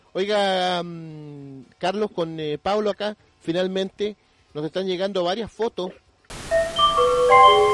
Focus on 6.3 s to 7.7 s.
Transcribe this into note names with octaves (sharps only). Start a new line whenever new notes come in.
E5
D6 G7
B4 C#6
D5 G5 C6 C7
G#4 G7